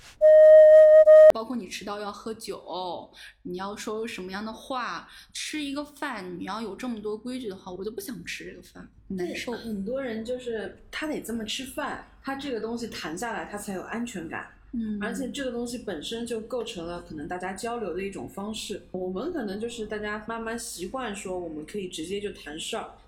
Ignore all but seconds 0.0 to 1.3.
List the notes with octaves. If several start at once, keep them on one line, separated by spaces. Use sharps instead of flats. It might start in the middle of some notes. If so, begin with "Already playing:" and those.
D#5
D#5